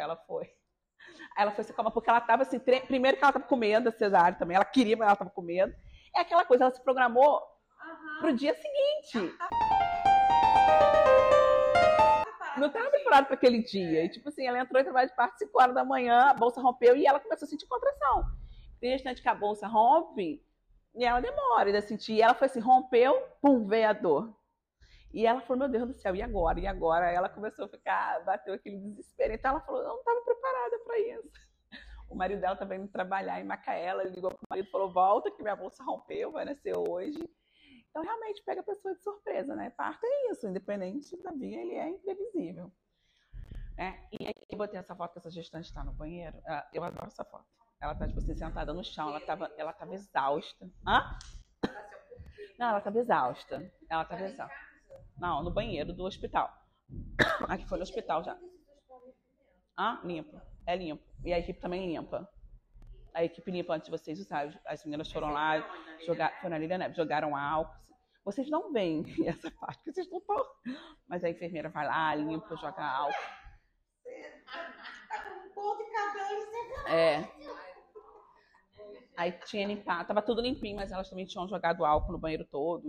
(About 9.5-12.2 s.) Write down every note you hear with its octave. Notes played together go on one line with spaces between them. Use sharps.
A#5
A5
G5
F5
G5
A#5
A5
G5
D#5
D5
D#5
C5
C5
D5
F5
D#5
A5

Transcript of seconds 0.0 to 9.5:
Ela foi. Aí ela foi se calma, porque ela tava assim, tre... primeiro que ela tava com medo da cesárea também. Ela queria, mas ela tava com medo. É aquela coisa, ela se programou Aham. pro dia seguinte.